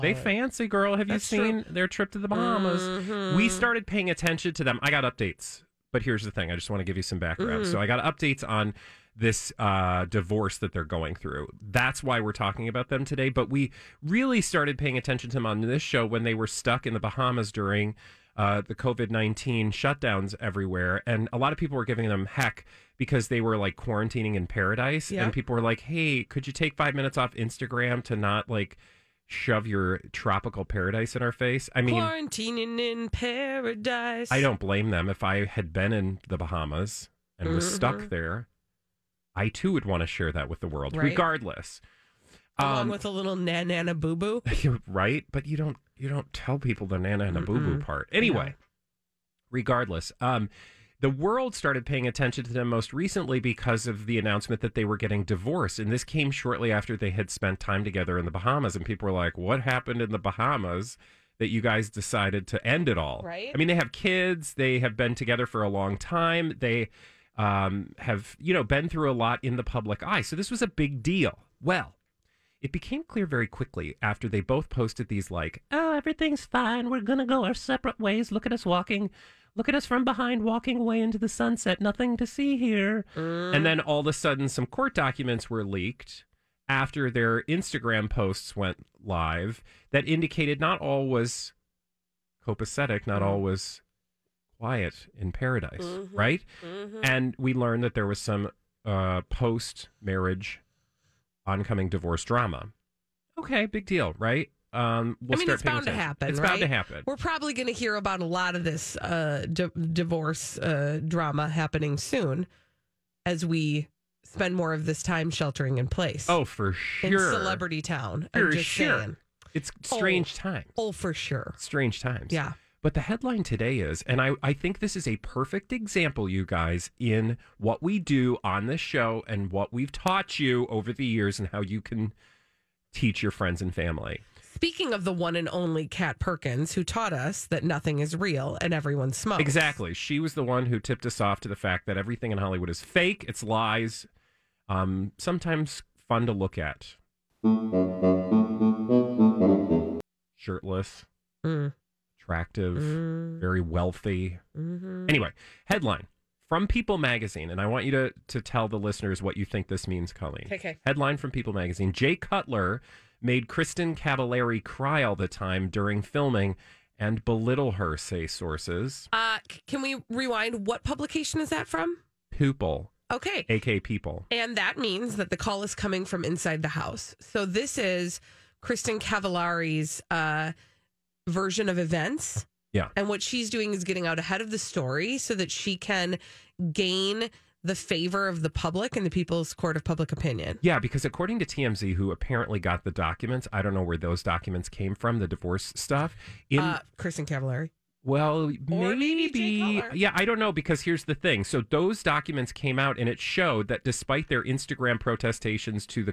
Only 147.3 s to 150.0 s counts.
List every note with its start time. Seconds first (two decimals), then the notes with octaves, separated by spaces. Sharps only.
147.44 A2
147.72 F#2
148.02 F#2
148.31 A2
148.60 A2
148.89 B2
149.18 A2
149.40 F#2
149.47 G2
149.69 E2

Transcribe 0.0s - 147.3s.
They fancy, girl. Have you That's seen their trip to the Bahamas? Mm-hmm. We started paying attention to them. I got updates, but here's the thing. I just want to give you some background. Mm-hmm. So I got updates on this uh, divorce that they're going through. That's why we're talking about them today. But we really started paying attention to them on this show when they were stuck in the Bahamas during uh, the COVID 19 shutdowns everywhere. And a lot of people were giving them heck because they were like quarantining in paradise. Yep. And people were like, hey, could you take five minutes off Instagram to not like shove your tropical paradise in our face? I mean, quarantining in paradise. I don't blame them. If I had been in the Bahamas and was Mm-hmm. stuck there, I too would want to share that with the world, Right. regardless. along Um, with a little na nana boo boo. right? But you don't you don't tell people the nana and a boo boo part. Anyway, regardless, um, the world started paying attention to them most recently because of the announcement that they were getting divorced, and this came shortly after they had spent time together in the Bahamas. And people were like, "What happened in the Bahamas?" That you guys decided to end it all. Right. I mean, they have kids. They have been together for a long time. They um, have, you know, been through a lot in the public eye. So this was a big deal. Well, it became clear very quickly after they both posted these like, "Oh, everything's fine. We're gonna go our separate ways. Look at us walking. Look at us from behind, walking away into the sunset. Nothing to see here." And then all of a sudden, some court documents were leaked after their Instagram posts went live that indicated not all was copacetic, not all mm-hmm. was quiet in paradise, mm-hmm. right? Mm-hmm. And we learned that there was some uh, post marriage oncoming divorce drama. Okay, big deal, right? Um, we'll I mean, start it's bound to happen. It's right? bound to happen. We're probably going to hear about a lot of this uh, di- divorce uh, drama happening soon as we spend more of this time sheltering in place. Oh, for in sure. celebrity town. For I'm just sure. saying. It's strange times. Oh, for sure. Strange times. Yeah. But the headline today is, and I, I think this is a perfect example, you guys, in what we do on this show and what we've taught you over the years and how you can teach your friends and family. Speaking of the one and only Kat Perkins, who taught us that nothing is real and everyone smokes. Exactly. She was the one who tipped us off to the fact that everything in Hollywood is fake, it's lies, um, sometimes fun to look at.